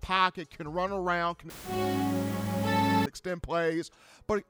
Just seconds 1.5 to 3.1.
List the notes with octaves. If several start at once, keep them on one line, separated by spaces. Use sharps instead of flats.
G#2 F#3 C#4 F#4
A4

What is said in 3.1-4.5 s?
extend plays, but